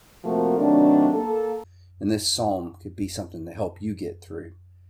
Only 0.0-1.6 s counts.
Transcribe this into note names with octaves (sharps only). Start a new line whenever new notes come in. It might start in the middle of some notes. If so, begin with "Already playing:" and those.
C3 F3 A3 A#3 F#4 A#4
C3 D#3 F#3 A3 D4
A#3 A4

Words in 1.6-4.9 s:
And this psalm could be something to help you get through